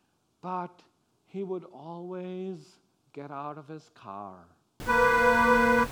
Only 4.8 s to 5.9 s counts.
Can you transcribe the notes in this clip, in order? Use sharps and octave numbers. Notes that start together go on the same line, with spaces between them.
A#3 B4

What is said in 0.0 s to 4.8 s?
But he would always get out of his car